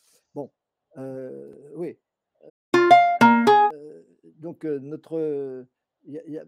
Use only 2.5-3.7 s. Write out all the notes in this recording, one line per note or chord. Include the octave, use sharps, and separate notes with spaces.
F4
F5
A#3
G#4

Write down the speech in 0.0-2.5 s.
Bon, euh, oui.